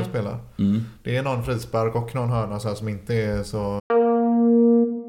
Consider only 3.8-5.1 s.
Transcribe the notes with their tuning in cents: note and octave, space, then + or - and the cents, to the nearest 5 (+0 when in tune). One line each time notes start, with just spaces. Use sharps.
A#3 +5